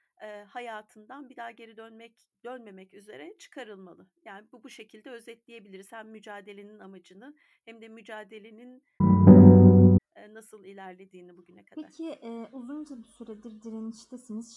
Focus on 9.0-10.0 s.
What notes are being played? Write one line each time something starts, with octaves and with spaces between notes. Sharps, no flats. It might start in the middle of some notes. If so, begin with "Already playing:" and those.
Already playing: G2 D#3 F#3 A3 B5
G2 F#3 B3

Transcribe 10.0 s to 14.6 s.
e, nasıl ilerlediğini bugüne kadar. Peki e, uzunca bir süredir direniştesiniz.